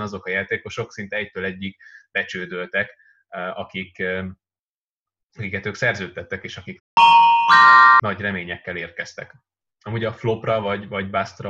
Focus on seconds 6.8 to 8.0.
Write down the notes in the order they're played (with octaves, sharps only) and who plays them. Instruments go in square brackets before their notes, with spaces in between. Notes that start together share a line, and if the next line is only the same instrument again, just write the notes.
[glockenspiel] A#5 C#6 D#7 F#7
C6 D6 F6 G6 A#6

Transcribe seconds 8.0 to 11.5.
nagy reményekkel érkeztek. Amúgy a flopra vagy, vagy bastra